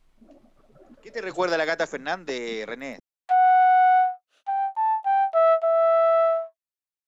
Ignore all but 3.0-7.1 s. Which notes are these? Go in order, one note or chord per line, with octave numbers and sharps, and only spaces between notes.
F#5
G5
A5
G5
E5
E5